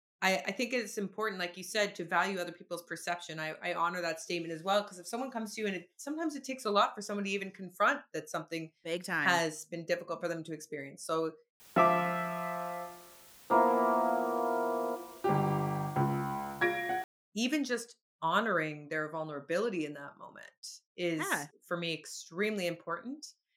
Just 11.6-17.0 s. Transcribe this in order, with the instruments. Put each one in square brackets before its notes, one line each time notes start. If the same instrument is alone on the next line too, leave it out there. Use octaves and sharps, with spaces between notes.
[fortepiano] F3 E5 D6
[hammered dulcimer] F3 A#3 B3 E4
[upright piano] G1 G4
C#2
F4 G#6 A#6 D7
F#5